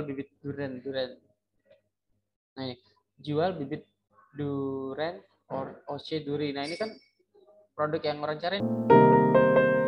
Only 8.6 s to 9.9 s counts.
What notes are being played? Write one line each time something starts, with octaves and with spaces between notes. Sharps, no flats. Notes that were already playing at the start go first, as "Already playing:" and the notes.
Already playing: A#2 A3 C4 D#4
C3 D#3 G3 A#3 D#4 A#4
A#4
C5
C5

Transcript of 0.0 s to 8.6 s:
bibit durian, durian. Nah, ini, jual bibit durian or oce duri. Nah, ini kan produk yang orang cari